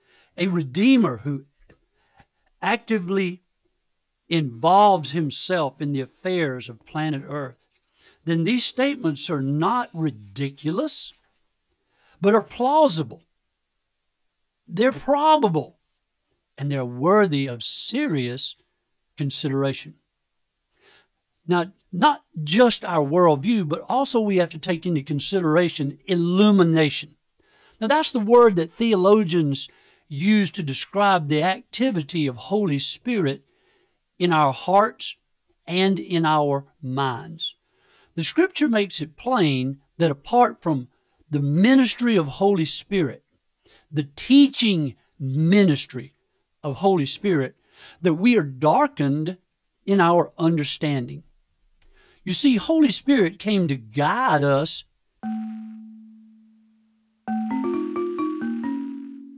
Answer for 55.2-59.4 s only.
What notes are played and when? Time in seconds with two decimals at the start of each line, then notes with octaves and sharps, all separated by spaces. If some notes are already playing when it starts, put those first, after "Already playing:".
55.23 A3
57.28 A3
57.51 C4
57.64 F4
57.74 D#4
57.96 F4
58.18 D#4
58.41 A#3
58.63 C#4